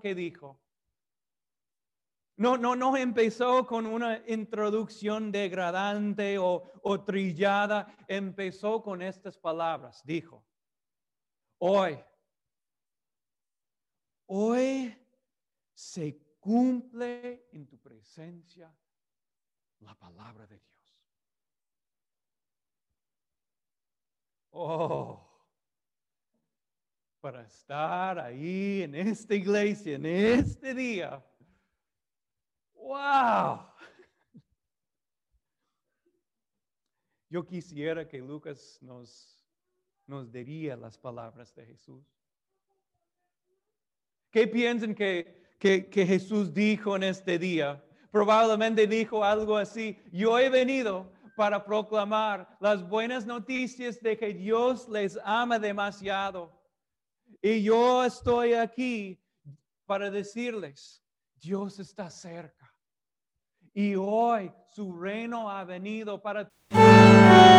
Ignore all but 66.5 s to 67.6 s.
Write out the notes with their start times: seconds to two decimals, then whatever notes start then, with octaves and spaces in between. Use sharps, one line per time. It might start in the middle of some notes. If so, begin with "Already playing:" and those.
66.74 A2 G3 A4
67.26 F#4